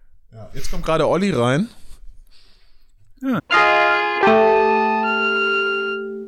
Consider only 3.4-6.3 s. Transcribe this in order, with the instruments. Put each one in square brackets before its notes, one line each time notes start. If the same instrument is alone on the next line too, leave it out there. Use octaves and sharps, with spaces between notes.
[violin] F4 G#4 [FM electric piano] D#5 F5 F6
[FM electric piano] A3 G4 [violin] A5 D#6
[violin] F6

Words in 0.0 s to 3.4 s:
Ja, jetzt kommt gerade Olli rein. Ja.